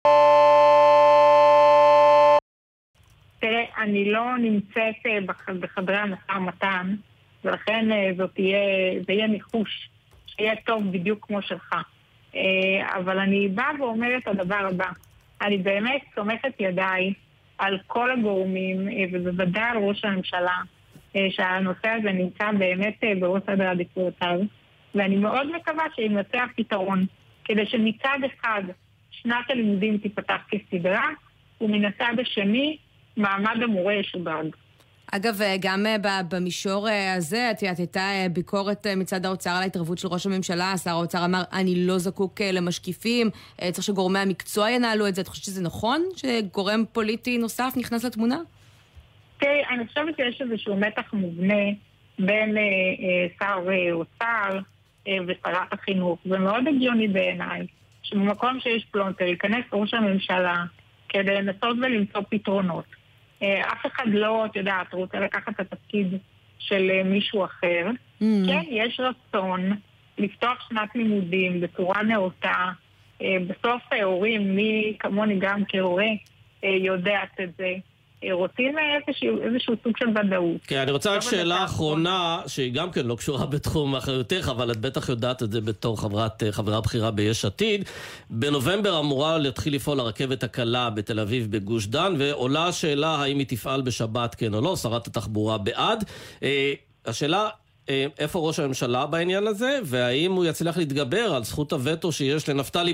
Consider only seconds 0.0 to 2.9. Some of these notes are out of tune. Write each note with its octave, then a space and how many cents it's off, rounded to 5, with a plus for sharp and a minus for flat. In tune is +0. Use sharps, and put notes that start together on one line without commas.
D5 +0 A5 +0 C6 +0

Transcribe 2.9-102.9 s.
תראה, אני לא נמצאת בחדרי המשא ומתן, ולכן אה, זאת תהיה, זה יהיה ניחוש, שיהיה טוב בדיוק כמו שלך. אה, אבל אני באה ואומרת את הדבר הבא, אני באמת סומכת ידיי על כל הגורמים, ובוודאי על ראש הממשלה, שהנושא הזה נמצא באמת בראש סדר עדיפויותיו, ואני מאוד מקווה שימצא הפתרון, כדי שמצד אחד שנת הלימודים תיפתח כסדרה, ומן הצד השני מעמד המורה ישודרג. אגב, אה, גם אה, במישור אה, הזה, את יודעת, הייתה ביקורת מצד האוצר על ההתערבות של ראש הממשלה. שר האוצר אמר, אני לא זקוק למשקיפים, צריך שגורמי המקצוע ינהלו את זה. את חושבת שזה נכון שגורם פוליטי נוסף נכנס לתמונה? תראי, אני חושבת שיש איזשהו מתח מובנה בין שר אוצר ושרת החינוך. זה מאוד הגיוני בעיניי, שבמקום שיש פלונטר ייכנס ראש הממשלה כדי לנסות ולמצוא פתרונות. אה, אף אחד לא, את יודעת, רוצה לקחת את התפקיד של אה, מישהו אחר. Mm. כן, יש רצון לפתוח שנת לימודים בצורה נאותה. אה, בסוף הורים, מי כמוני גם כהורה, יודעת את זה. רוצים איזשהו, איזשהו סוג של ודאות. כן, אני רוצה רק שאלה אחרונה, שהיא גם כן לא קשורה בתחום אחריותך, אבל את בטח יודעת את זה בתור חברת, חברה בכירה ביש עתיד. בנובמבר אמורה להתחיל לפעול הרכבת הקלה בתל אביב בגוש דן, ועולה השאלה האם היא תפעל בשבת כן או לא, שרת התחבורה בעד. אה, השאלה אה, איפה ראש הממשלה בעניין הזה, והאם הוא יצליח להתגבר על זכות הווטו שיש לנפתלי